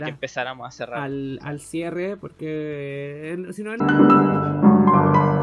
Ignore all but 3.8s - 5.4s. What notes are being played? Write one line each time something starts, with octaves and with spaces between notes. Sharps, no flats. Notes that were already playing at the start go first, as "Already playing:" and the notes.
Already playing: D2 D3 G3 B3 E6
F#6
D3 G3 B3
E6
G1
G2 F#3
C6
G1 D6
B5